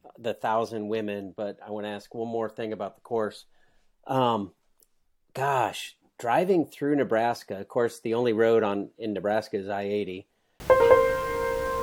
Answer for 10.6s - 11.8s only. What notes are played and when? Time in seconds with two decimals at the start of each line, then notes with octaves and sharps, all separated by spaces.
10.70 C5
10.80 A#4
10.91 C5